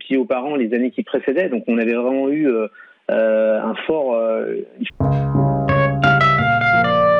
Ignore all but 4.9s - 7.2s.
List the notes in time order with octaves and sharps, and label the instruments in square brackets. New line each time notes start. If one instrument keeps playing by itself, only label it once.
[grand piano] C#2
C#3 G3 C#4 E4
[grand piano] C#2 [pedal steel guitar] C#5
[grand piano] C#3 G3 C#4 E4 [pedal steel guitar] F5
[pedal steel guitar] E5
[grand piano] A#2 [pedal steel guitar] F5
[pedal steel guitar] F5
[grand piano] F3 A#3
[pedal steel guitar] D5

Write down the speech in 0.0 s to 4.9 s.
IPO par an les années qui précédaient. Donc on avait vraiment eu un fort, une